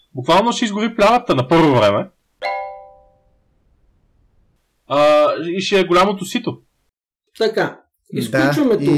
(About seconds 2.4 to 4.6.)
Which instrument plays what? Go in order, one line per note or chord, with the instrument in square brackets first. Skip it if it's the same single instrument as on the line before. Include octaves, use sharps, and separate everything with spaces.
[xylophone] C5 D5 F5 G5 B5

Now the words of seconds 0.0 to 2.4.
Буквално ще изгори плявата на първо време